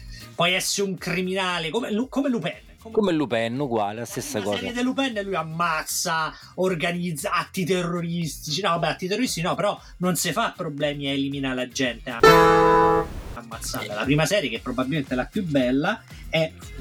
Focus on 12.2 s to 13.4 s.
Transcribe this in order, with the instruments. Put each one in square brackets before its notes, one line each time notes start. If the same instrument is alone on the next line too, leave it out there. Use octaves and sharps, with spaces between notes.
[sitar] E3 G#3 A4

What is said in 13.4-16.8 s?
ammazzarla. La prima serie, che è probabilmente la più bella, è